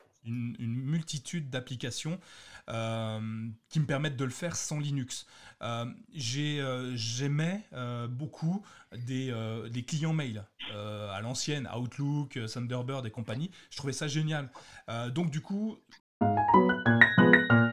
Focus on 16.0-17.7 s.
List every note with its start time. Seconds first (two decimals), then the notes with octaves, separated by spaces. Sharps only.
16.21 G#2 F5
16.37 G#5
16.48 A#5
16.54 F#3 B3 B5
16.69 F#6
16.86 A#2 G#6
17.01 A#6
17.18 F3 G#3 B3 F#6
17.33 A#6
17.50 A#2 F6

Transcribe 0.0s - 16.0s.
une, multitude d'applications euh, qui me permettent de le faire sans Linux. Euh, euh, j'aimais beaucoup des, clients mail à l'ancienne, Outlook, Thunderbird et compagnie. Je trouvais ça génial. donc du coup,